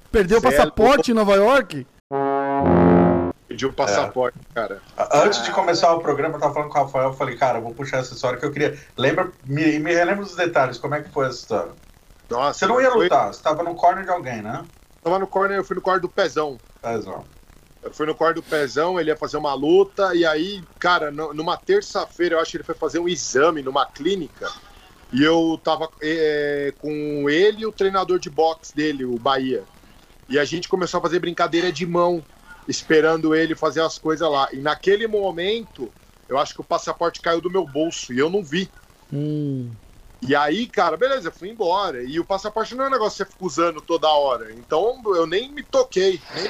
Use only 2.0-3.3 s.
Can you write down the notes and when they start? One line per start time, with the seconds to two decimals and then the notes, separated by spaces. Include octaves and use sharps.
2.12 C#3
2.62 A1 F2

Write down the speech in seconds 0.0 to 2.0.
Perdeu o é passaporte é... em Nova York?